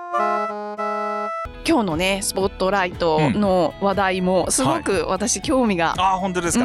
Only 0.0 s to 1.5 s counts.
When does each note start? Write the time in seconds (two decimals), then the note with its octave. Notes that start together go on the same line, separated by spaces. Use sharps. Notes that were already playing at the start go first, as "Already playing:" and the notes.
Already playing: F4
0.13 D5
0.18 G#3 E5
0.49 G#3
0.78 G#3 E5